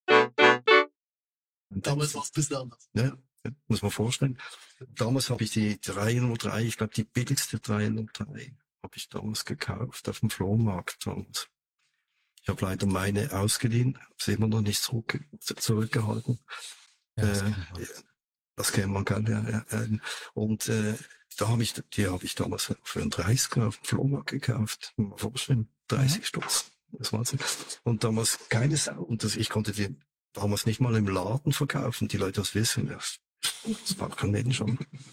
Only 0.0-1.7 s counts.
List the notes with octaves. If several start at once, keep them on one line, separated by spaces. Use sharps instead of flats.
B2 A3 D4 F#4 A4
B2 A3 D4 F#4 A4
D4 F#4 A4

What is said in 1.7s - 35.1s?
Damals war es ein bisschen anders. Ja, muss man vorstellen. Damals habe ich die 303, ich glaube die billigste 303, habe ich damals gekauft auf dem Flohmarkt. Und ich habe leider meine ausgeliehen, habe sie immer noch nicht zurück, zurückgehalten. Ja, das, äh, das kennt man gar ja, ja. Und äh, da habe ich, die habe ich damals für einen 30 auf dem Flohmarkt gekauft. Mal vorstellen, 30 mhm. Stutz. Das war's. Und damals keine Sau. Und das, ich konnte die damals nicht mal im Laden verkaufen. Die Leute das wissen. Das, das war kein Mensch.